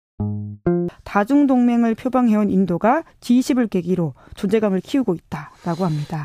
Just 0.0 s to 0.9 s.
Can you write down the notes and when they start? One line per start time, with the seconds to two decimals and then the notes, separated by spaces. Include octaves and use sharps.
0.20 G#2
0.66 F3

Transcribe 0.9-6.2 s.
다중 동맹을 표방해온 인도가 G20을 계기로 존재감을 키우고 있다라고 합니다.